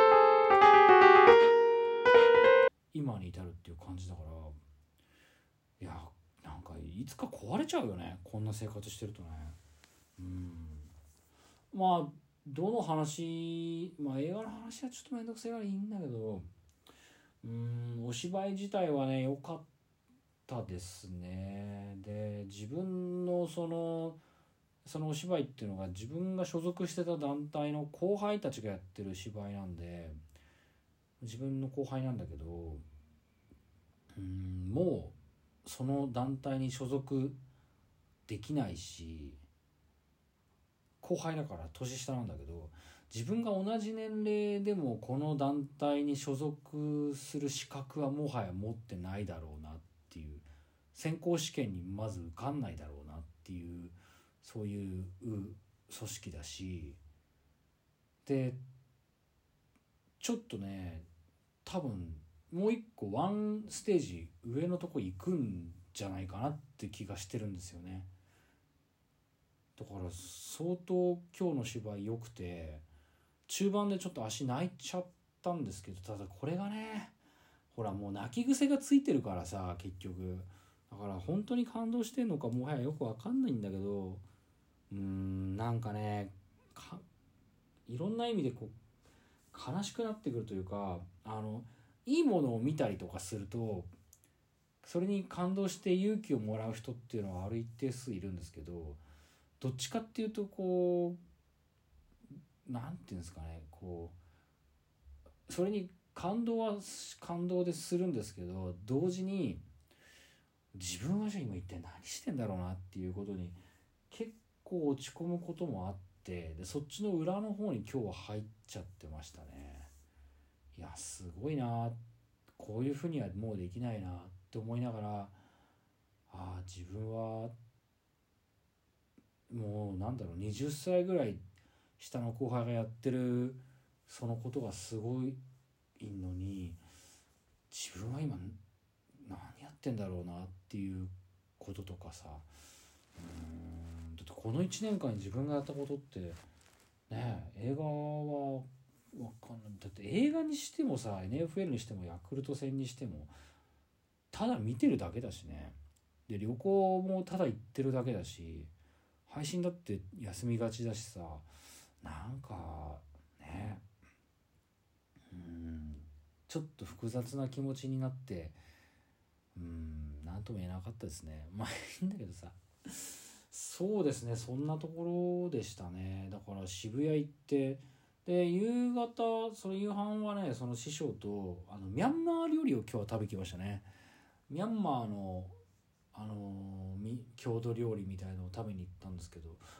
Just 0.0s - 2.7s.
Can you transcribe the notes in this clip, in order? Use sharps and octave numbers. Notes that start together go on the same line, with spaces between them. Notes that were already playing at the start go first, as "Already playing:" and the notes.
Already playing: A4 C5
G#4
G4
G#4
G4
F#4
G4
G#4
A#4
B4
A#4
B4
C5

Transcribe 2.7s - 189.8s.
今に至るっていう感じだからいやなんかいつか壊れちゃうよね。こんな生活してるとね。うん。まあどの話まあ映画の話はちょっと面倒くさいからいいんだけどうんお芝居自体はね良かったですね。で自分のそのそのお芝居っていうのが自分が所属してた団体の後輩たちがやってる芝居なんで自分の後輩なんだけどうんもうその団体に所属できないし後輩だから年下なんだけど自分が同じ年齢でもこの団体に所属する資格はもはや持ってないだろうなっていう選考試験にまず受かんないだろうなっていうそういう組織だしでちょっとね多分もう一個ワンステージ上のとこ行くんじゃないかなって気がしてるんですよね。だから相当今日の芝居良くて中盤でちょっと足泣いちゃったんですけどただこれがねほらもう泣き癖がついてるからさ結局だから本当に感動してんのかもはやよく分かんないんだけどうんなんかねかいろんな意味でこう悲しくなってくるというかあのいいものを見たりとかするとそれに感動して勇気をもらう人っていうのはある一定数いるんですけどどっちかっていうとこう何て言うんですかねこうそれに感動は感動でするんですけど同時に自分はじゃあ今一体何してんだろうなっていうことに結構落ち込むこともあってでそっちの裏の方に今日は入っちゃってましたね。いやすごいな。こういうふうにはもうできないなって思いながらああ自分は もうなんだろう20歳ぐらい 下の後輩がやってるそのことがすごいのに自分は今何やってんだろうなっていうこととかさ。うんだってこの1年間に自分がやったことって ね映画はわかんない。だって映画にしてもさ NFL にしてもヤクルト戦にしても ただ見てるだけだしね。で旅行もただ行ってるだけだし配信だって休みがちだしさなんかねうんちょっと複雑な気持ちになってうん何とも言えなかったですね。まあいいんだけどさ。そうですねそんなところでしたね。だから渋谷行ってで夕方その夕飯はねその師匠とあのミャンマー料理を今日は食べきましたね。ミャンマーのあの郷土料理みたいのを食べに行ったんですけど